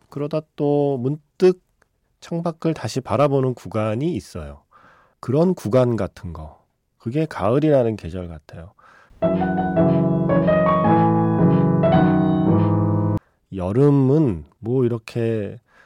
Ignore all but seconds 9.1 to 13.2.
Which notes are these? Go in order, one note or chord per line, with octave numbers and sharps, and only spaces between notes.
F#2 E3 E5
F#5
F#5
F#2 C#3 E3 E5
F#2 E3 C#5
D#5
C#6
A2 E3 G#5
F#2 C#3 E3
E5
F#2 D#3 F#5
G#2 E3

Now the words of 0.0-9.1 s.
그러다 또 문득 창밖을 다시 바라보는 구간이 있어요. 그런 구간 같은 거. 그게 가을이라는 계절 같아요.